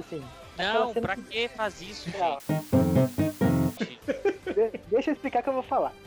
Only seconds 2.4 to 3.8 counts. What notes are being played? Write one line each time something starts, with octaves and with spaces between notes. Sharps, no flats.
D#3 D#4
F2 C3 D#3 C4
C3 C4
D#3 D#4
F2 C3 D#3 A#3 A#4